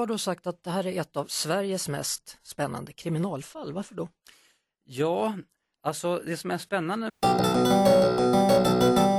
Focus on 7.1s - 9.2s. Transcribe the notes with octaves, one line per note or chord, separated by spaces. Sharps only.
B1 G4
B1
A4
B2
B4
G3
B1 C#5
B1
B2
G3
B1 C#5
B1 A4
B2 B4
G3 A4